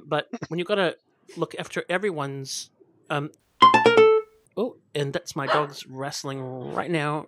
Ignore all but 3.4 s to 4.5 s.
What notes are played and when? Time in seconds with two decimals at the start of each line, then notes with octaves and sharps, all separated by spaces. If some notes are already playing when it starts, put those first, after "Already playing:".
3.62 C6
3.74 A5
3.86 A#4
3.97 A4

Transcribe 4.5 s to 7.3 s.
oh, and that's my dog's wrestling right now,